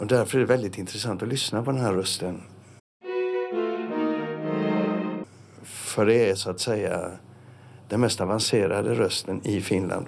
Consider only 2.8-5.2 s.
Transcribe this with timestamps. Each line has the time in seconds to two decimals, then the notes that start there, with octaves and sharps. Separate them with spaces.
3.03 F#4 B4
3.51 A3 F4 F#4
3.89 D#3 A#3 D#4 F#4 A#4
4.40 D#3 F#3 G#3 A3 C5 D#5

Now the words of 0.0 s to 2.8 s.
Och därför är det väldigt intressant att lyssna på den här rösten.